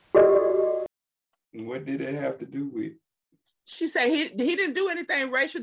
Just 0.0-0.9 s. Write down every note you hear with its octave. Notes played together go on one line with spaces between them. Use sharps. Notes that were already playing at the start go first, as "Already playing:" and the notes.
F#4 G4 A4 D5 D#5